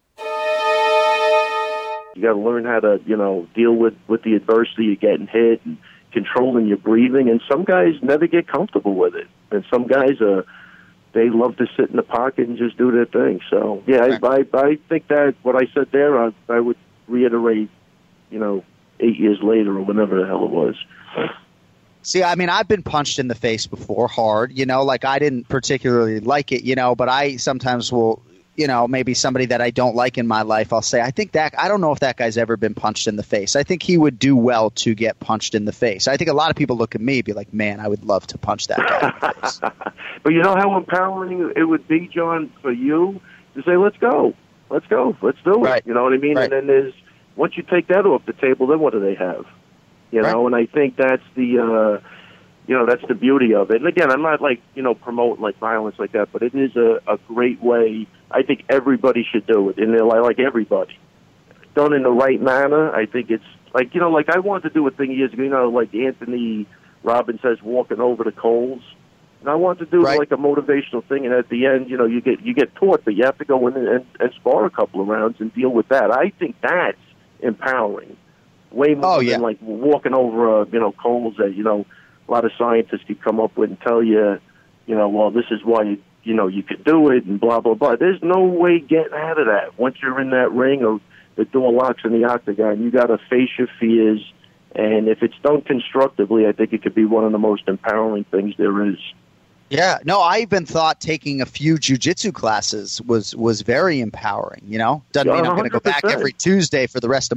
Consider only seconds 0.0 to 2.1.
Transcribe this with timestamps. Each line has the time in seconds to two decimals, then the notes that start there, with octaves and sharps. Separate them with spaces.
0.22 A4 D#5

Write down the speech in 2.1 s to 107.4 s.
You got to learn how to, you know, deal with with the adversity of getting hit and controlling your breathing. And some guys never get comfortable with it, and some guys uh they love to sit in the pocket and just do their thing. So yeah, I, I I think that what I said there, I, I would reiterate. You know, eight years later or whenever the hell it was. See, I mean, I've been punched in the face before hard, you know, like I didn't particularly like it, you know, but I sometimes will you know, maybe somebody that I don't like in my life, I'll say, I think that I don't know if that guy's ever been punched in the face. I think he would do well to get punched in the face. I think a lot of people look at me and be like, man, I would love to punch that guy in the face. But you know how empowering it would be, Jon, for you to say, "Let's go, let's go, let's do it." You know what I mean? And then there's once you take that off the table, then what do they have? You know, and I think that's the uh, you know that's the beauty of it. And again, I'm not like you know promoting like violence like that, but it is a, a great way. I think everybody should do it, and they're like, like everybody done in the right manner. I think it's like you know, like I wanted to do a thing years ago. You know, like Anthony Robbins says, walking over the coals. And I want to do like a motivational thing, and at the end, you know, you get you get taught that you have to go in and, and spar a couple of rounds and deal with that. I think that's empowering, way more than like walking over, uh, you know, coals that you know a lot of scientists could come up with and tell you, you know, well, this is why you, you know you could do it and blah blah blah. There's no way getting out of that. Once you're in that ring or the door locks in the octagon, you got to face your fears. And if it's done constructively, I think it could be one of the most empowering things there is. Yeah, no, I even thought taking a few jujitsu classes was was very empowering. You know, doesn't mean I'm going to go back every Tuesday for the rest of